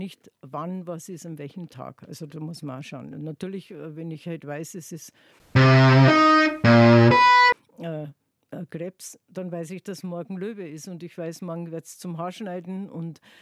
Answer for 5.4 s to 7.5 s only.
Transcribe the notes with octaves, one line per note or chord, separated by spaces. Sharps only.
C3
D#4
A#2
B4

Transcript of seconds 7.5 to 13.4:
äh, äh, Krebs, dann weiß ich, dass morgen Löwe ist und ich weiß, morgen wird es zum Haarschneiden und